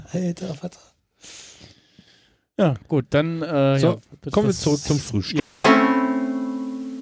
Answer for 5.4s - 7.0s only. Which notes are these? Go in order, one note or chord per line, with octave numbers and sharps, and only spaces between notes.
A3 C4 C#4 E4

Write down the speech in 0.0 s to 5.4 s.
Alter, Vater. Ja, gut, dann äh, So, ja, Kommen wir zurück zum Frühstück.